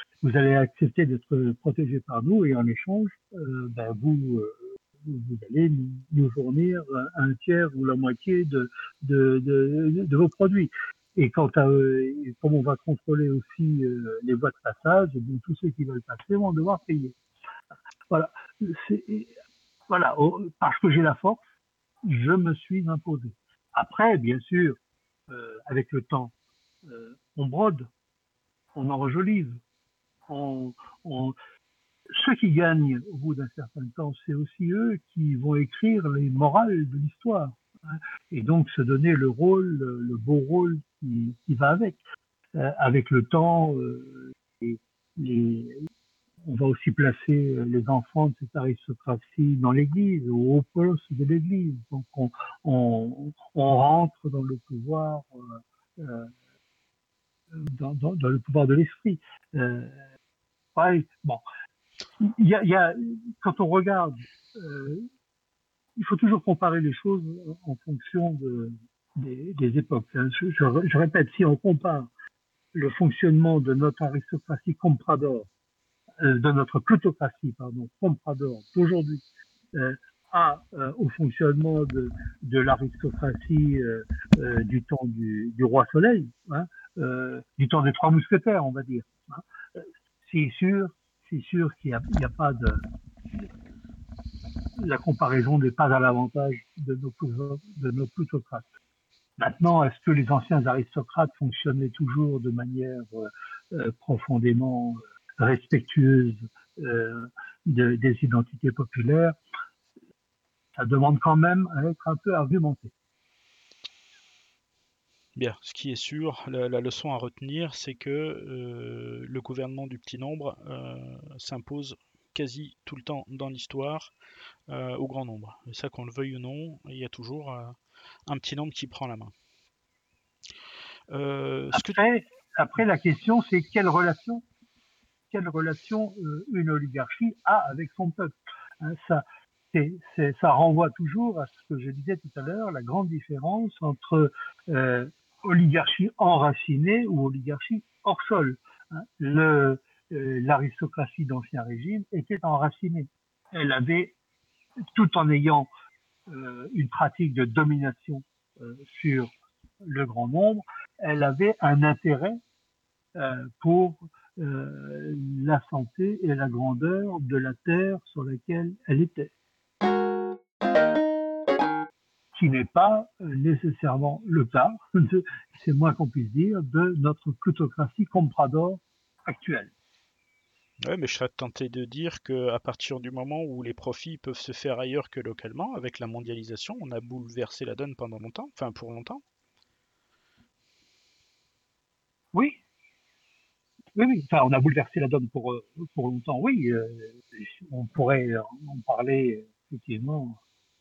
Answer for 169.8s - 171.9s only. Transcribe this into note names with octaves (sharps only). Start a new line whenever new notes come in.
G#3 F#4 A#4
G#3 C4 F4
D#3 A#3 G4 A#4 D#5
D#4
C#4 F#4 G#4 C#5
D#3 D#4 G#5